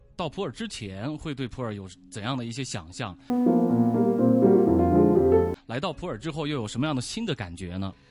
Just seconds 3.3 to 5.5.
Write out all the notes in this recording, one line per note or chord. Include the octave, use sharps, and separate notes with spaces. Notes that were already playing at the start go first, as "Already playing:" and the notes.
Already playing: B3
F3 A#3
A#2
G3 A#3
A#2 C4
G3 A#3 F#4
F4
F2 E4
F4
D3 F3 G#3
F2 G4
A4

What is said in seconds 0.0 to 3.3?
到普洱之前会对普洱有怎样的一些想象？